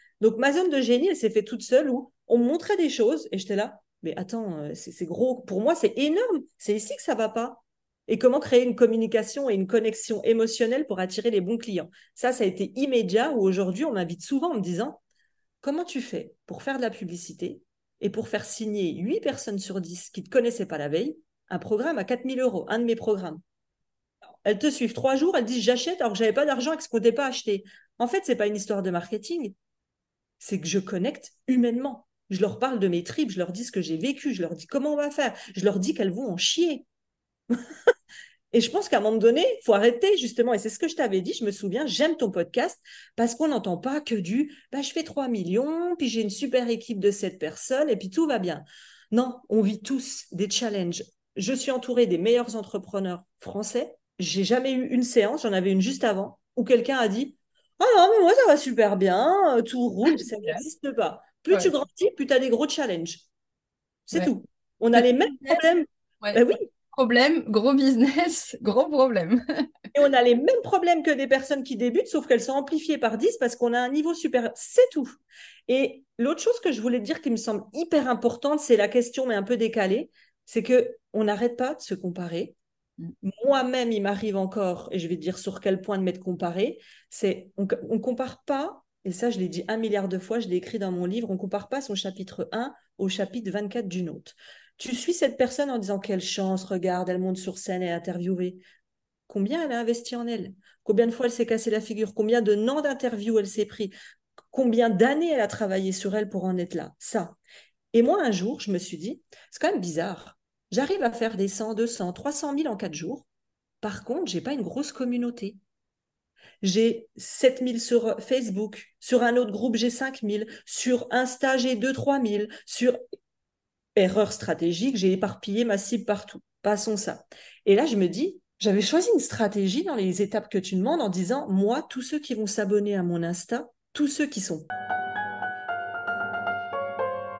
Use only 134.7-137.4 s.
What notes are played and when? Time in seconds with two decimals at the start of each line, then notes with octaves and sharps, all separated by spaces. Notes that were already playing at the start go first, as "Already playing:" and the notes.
Already playing: F#5 F#6 G#6
134.90 F#5 F#6
135.16 G#5 G#6
135.42 F#5 F#6
135.68 F5 F6
135.94 F5 F6
136.07 F5 F6
136.20 F5 F6
136.33 F5 F6
136.47 F5 F6
136.73 C#5 C#6
136.99 C5 C6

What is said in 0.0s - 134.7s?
Donc, ma zone de génie, elle s'est faite toute seule où on me montrait des choses et j'étais là. Mais attends, euh, c'est gros. Pour moi, c'est énorme. C'est ici que ça va pas. Et comment créer une communication et une connexion émotionnelle pour attirer les bons clients? Ça, ça a été immédiat où aujourd'hui, on m'invite souvent en me disant comment tu fais pour faire de la publicité et pour faire signer 8 personnes sur 10 qui ne te connaissaient pas la veille un programme à 4000 euros, un de mes programmes. Elles te suivent trois jours, elles disent j'achète alors que j'avais pas d'argent et que ce qu'on pas acheté. En fait, c'est pas une histoire de marketing. C'est que je connecte humainement. Je leur parle de mes tripes, je leur dis ce que j'ai vécu, je leur dis comment on va faire, je leur dis qu'elles vont en chier. et je pense qu'à un moment donné, il faut arrêter justement, et c'est ce que je t'avais dit, je me souviens, j'aime ton podcast parce qu'on n'entend pas que du bah, je fais 3 millions, puis j'ai une super équipe de 7 personnes, et puis tout va bien. Non, on vit tous des challenges. Je suis entourée des meilleurs entrepreneurs français. J'ai jamais eu une séance, j'en avais une juste avant, où quelqu'un a dit Ah non, mais moi ça va super bien, tout roule, ça n'existe pas. Plus tu grandis, plus tu as des gros challenges. C'est tout. On a les mêmes problèmes. Ben oui. Problème, gros business, gros problème. Et on a les mêmes problèmes que des personnes qui débutent, sauf qu'elles sont amplifiées par 10 parce qu'on a un niveau supérieur. C'est tout. Et l'autre chose que je voulais dire qui me semble hyper importante, c'est la question, mais un peu décalée, c'est que on n'arrête pas de se comparer. Mm. Moi-même, il m'arrive encore, et je vais te dire sur quel point de m'être comparé, c'est on ne compare pas, et ça je l'ai dit un milliard de fois, je l'ai écrit dans mon livre, on ne compare pas son chapitre 1 au chapitre 24 d'une autre. Tu suis cette personne en disant quelle chance, regarde, elle monte sur scène et est interviewée. Combien elle a investi en elle? Combien de fois elle s'est cassé la figure? Combien de noms d'interviews elle s'est pris? Combien d'années elle a travaillé sur elle pour en être là? Ça. Et moi, un jour, je me suis dit, c'est quand même bizarre. J'arrive à faire des 100, 200, 300 000 en quatre jours. Par contre, j'ai pas une grosse communauté. J'ai 7000 sur Facebook, sur un autre groupe, j'ai 5000, sur Insta, j'ai 2 3000, sur erreur stratégique, j'ai éparpillé ma cible partout. Passons ça. Et là, je me dis, j'avais choisi une stratégie dans les étapes que tu demandes en disant, moi, tous ceux qui vont s'abonner à mon Insta, tous ceux qui sont